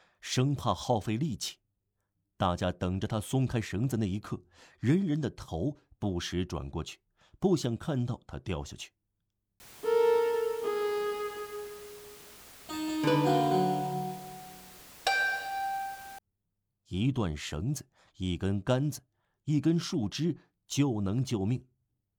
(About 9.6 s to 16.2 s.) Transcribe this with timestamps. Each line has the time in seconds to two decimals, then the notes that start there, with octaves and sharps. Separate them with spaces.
9.84 A4 A#4
10.63 G#4
12.69 D#4 A5
12.88 D#4
13.03 D3 B4
13.24 F#3 A#3 G5
13.51 F#3
15.07 G5